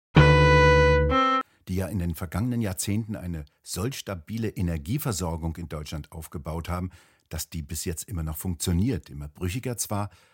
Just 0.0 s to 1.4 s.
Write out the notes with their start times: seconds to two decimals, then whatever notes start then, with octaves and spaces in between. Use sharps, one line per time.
0.16 D2 D3 D#3 B4
1.10 C4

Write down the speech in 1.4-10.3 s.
die ja in den vergangenen Jahrzehnten eine solch stabile Energieversorgung in Deutschland aufgebaut haben, dass die bis jetzt immer noch funktioniert, immer brüchiger zwar,